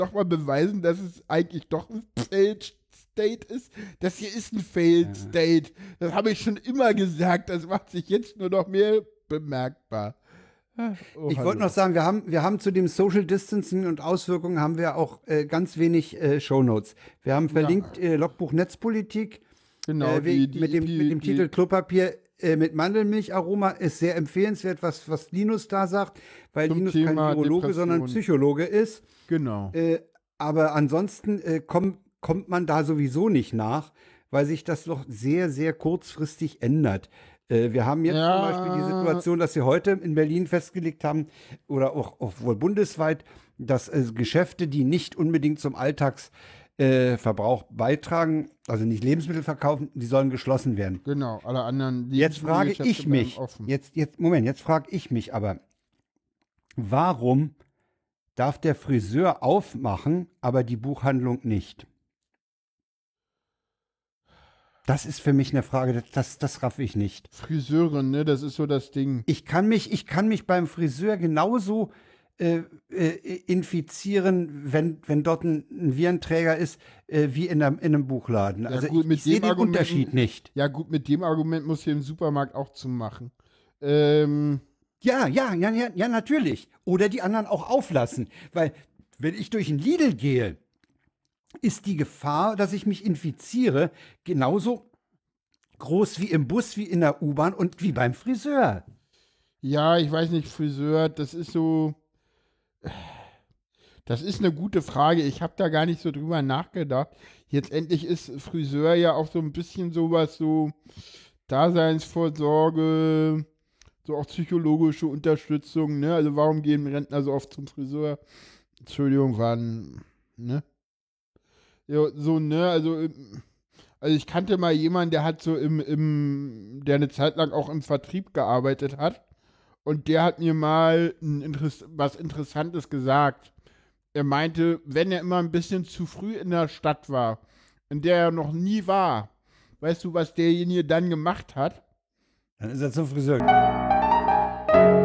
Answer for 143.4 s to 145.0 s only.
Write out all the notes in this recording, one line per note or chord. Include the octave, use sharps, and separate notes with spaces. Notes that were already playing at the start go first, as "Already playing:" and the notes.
Already playing: B1 B2 G#3
F#5
G5
A5
A#5
G5
G#5
D#5
F#2 C#3 F#3 E5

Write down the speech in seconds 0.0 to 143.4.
nochmal beweisen, dass es eigentlich doch ein Failed State ist? Das hier ist ein Failed State. Das habe ich schon immer gesagt. Das macht sich jetzt nur noch mehr bemerkbar. Oh, Ich wollte noch sagen, wir haben, wir haben zu dem Social Distancing und Auswirkungen haben wir auch äh, ganz wenig äh, Shownotes. Wir haben verlinkt äh, Logbuch Netzpolitik genau, äh, wie, die- die- mit dem, die- mit dem Titel Klopapier äh, mit Mandelmilcharoma ist sehr empfehlenswert, was, was Linus da sagt, weil Linus Thema kein Virologe, sondern. Psychologe ist. Genau. Äh, aber ansonsten äh, komm, kommt man da sowieso nicht nach, weil sich das doch sehr, sehr kurzfristig ändert. Äh, wir haben jetzt Ja. zum Beispiel die Situation, dass sie heute in Berlin festgelegt haben, oder auch, auch wohl bundesweit, dass äh, Geschäfte, die nicht unbedingt zum Alltagsverbrauch äh, beitragen, also nicht Lebensmittel verkaufen, die sollen geschlossen werden. Genau, alle anderen. die- Jetzt frage ich mich, jetzt, jetzt, Moment, jetzt frage ich mich aber, warum darf der Friseur aufmachen, aber die Buchhandlung nicht? Das ist für mich eine Frage, das, das, raff ich nicht. Friseurin, ne, das ist so das Ding. Ich kann mich, ich kann mich beim Friseur genauso äh, äh, infizieren, wenn, wenn dort ein, ein Virenträger ist, äh, wie in einem, in einem Buchladen. Ja, also gut, ich, mit ich sehe dem den Argument- Unterschied nicht. Ja, gut, mit dem Argument muss hier im Supermarkt auch zumachen. Ähm, Ja, ja, ja, ja, ja, natürlich. Oder die anderen auch auflassen. Weil, wenn ich durch ein Lidl gehe, ist die Gefahr, dass ich mich infiziere, genauso groß wie im Bus, wie in der U-Bahn und wie beim Friseur. Ja, ich weiß nicht, Friseur, das ist so. Das ist eine gute Frage. Ich habe da gar nicht so drüber nachgedacht. Jetzt endlich ist Friseur ja auch so ein bisschen sowas, so Daseinsvorsorge, so auch psychologische Unterstützung, ne? Also warum gehen Rentner so oft zum Friseur? Entschuldigung, waren, ne? Ja, so, ne, also, ähm, also ich kannte mal jemanden, der hat so im, im, der eine Zeit lang auch im Vertrieb gearbeitet hat. Und der hat mir mal ein Interess was Interessantes gesagt. Er meinte, wenn er immer ein bisschen zu früh in der Stadt war, in der er noch nie war, weißt du, was derjenige dann gemacht hat? Dann ist er zum Friseur